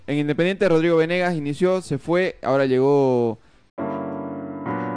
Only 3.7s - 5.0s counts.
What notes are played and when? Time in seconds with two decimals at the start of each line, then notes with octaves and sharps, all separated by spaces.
3.78 G2 D3 A#3 C#4 E4
4.66 A#2 F#3 B3 D4